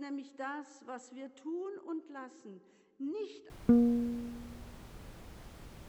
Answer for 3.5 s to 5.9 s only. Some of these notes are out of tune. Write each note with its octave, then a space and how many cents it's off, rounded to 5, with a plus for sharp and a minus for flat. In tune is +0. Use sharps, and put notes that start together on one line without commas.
A#3 +35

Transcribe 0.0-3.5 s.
nämlich das, was wir tun und lassen, nicht